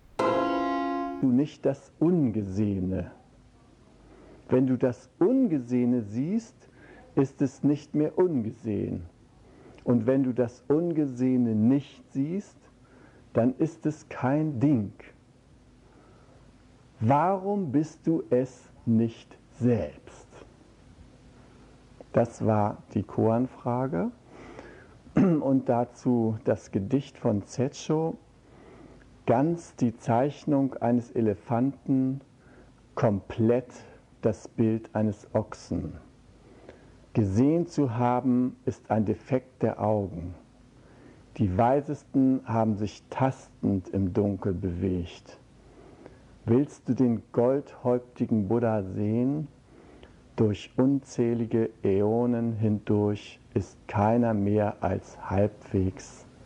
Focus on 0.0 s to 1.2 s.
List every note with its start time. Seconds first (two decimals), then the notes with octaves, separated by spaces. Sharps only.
0.19 C#4 E4 F4 B4 C5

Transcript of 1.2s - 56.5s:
du nicht das Ungesehene? Wenn du das Ungesehene siehst, ist es nicht mehr ungesehen. Und wenn du das Ungesehene nicht siehst, dann ist es kein Ding. Warum bist du es nicht selbst? Das war die Koanfrage. Und dazu das Gedicht von Zetscho, ganz die Zeichnung eines Elefanten, komplett das Bild eines Ochsen. Gesehen zu haben ist ein Defekt der Augen. Die Weisesten haben sich tastend im Dunkel bewegt. Willst du den goldhäuptigen Buddha sehen? Durch unzählige Äonen hindurch ist keiner mehr als halbwegs